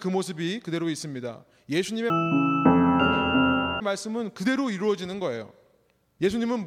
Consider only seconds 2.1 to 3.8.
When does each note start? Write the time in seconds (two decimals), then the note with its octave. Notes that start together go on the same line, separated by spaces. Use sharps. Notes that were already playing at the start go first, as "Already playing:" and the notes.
Already playing: E3 E6 E7
2.31 C#3
2.65 F2
2.99 E1 F6 F7
3.34 C3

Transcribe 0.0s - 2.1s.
그 모습이 그대로 있습니다. 예수님의